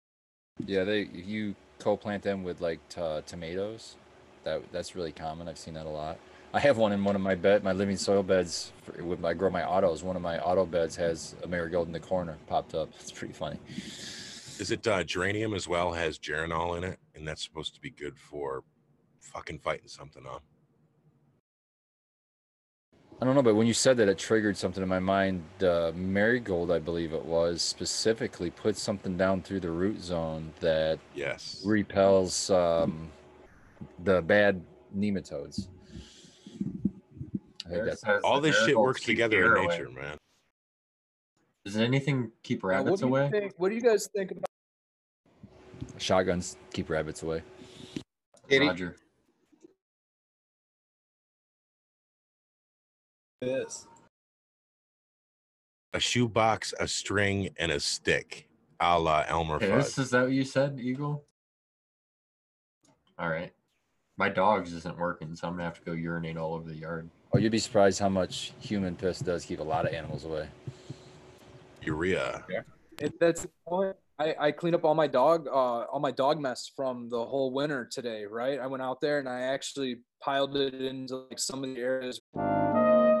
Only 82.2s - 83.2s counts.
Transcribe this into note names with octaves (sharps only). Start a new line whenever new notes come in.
G#1 D#3 D4 F5
A#3 C5 D#5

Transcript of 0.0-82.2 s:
Yeah, they if you co-plant them with like t- tomatoes, that that's really common. I've seen that a lot. I have one in one of my bed, my living soil beds. For, with I grow my autos. One of my auto beds has a marigold in the corner popped up. It's pretty funny. Is it uh, geranium as well? Has geraniol in it, and that's supposed to be good for fucking fighting something off. I don't know, but when you said that, it triggered something in my mind. Uh, marigold, I believe it was, specifically put something down through the root zone that Yes. repels um, the bad nematodes. I think that's All this shit works together deer in away. nature, man. Does anything keep rabbits what away? think? What do you guys think about? shotguns keep rabbits away. Kitty? Roger. Yes. A shoebox, a string, and a stick, a la Elmer Piss? Fudd. Is that what you said, Eagle? All right. My dog's isn't working, so I'm gonna have to go urinate all over the yard. Oh, you'd be surprised how much human piss does keep a lot of animals away. Urea. It, that's the point. I, I cleaned up all my dog uh all my dog mess from the whole winter today, right? I went out there and I actually piled it into like some of the areas